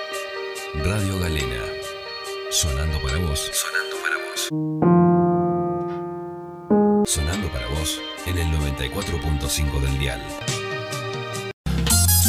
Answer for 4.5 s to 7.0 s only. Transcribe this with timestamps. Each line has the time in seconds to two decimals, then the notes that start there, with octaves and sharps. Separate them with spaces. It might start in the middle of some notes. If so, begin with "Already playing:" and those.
Already playing: D#3
4.82 F3
6.70 G#3